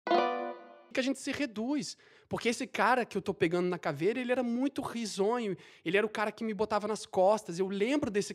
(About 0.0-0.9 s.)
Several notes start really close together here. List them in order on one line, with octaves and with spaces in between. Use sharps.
B4 F4 B3 D5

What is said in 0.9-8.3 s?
que a gente se reduz. Porque esse cara que eu tô pegando na caveira, ele era muito risonho, ele era o cara que me botava nas costas, eu lembro desse